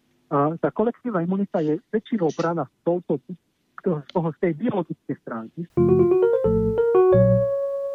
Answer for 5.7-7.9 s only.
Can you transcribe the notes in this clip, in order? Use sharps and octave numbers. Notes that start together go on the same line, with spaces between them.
F#2 C#3 F3 A3 F4
F#4
F4
F#4
A#4
C5
A#1 A2 F3 A3 A4
A#4
F#4
A#1 A#2 F#3 C#5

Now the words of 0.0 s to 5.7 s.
A tá kolektívna imunita je väčšinou braná z, toho, z tej biologickej stránky,